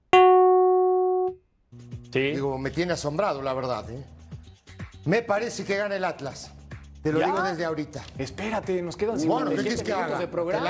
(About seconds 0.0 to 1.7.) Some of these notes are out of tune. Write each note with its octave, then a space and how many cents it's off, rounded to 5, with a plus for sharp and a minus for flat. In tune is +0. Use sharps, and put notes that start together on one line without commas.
F#4 -5